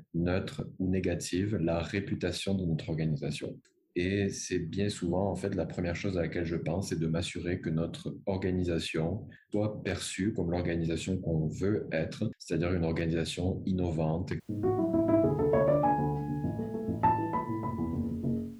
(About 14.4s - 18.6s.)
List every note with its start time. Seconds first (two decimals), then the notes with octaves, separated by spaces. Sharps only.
14.49 G#2
14.63 A1 F#4
14.78 F#3 E4
14.93 A1 E4
15.08 G#2 E4
15.23 D2 G#4
15.38 D2 A4
15.53 D2 C#5
15.68 D3 D5
15.83 D2 G#5
15.98 D2
16.14 D3
16.28 D2
16.44 A1
16.58 A3
16.74 A3
16.88 A1
17.03 A1 A5
17.18 E3
17.33 A3 B5
17.48 A2
17.63 F#1 B5
17.78 E2
17.93 F#1
18.08 F#1
18.23 F#1